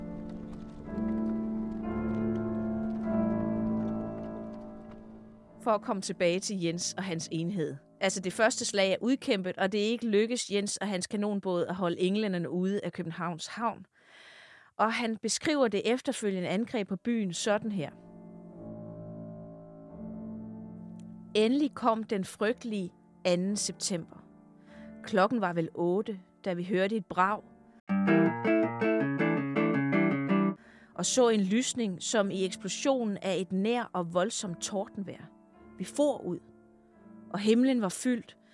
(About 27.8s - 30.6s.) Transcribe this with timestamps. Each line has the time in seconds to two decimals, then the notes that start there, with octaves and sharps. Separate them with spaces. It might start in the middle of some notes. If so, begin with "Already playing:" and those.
27.89 G2
28.07 E3 G3 A#3 E4
28.26 A#2
28.45 A3 E4
28.63 A#2
28.81 A3 E4
29.00 C#3
29.19 E3 A3 D4
29.37 C#3
29.56 E3 A3 D4
29.74 C#3
29.92 E3 G3 D4
30.11 C#3
30.29 E3 G3 D4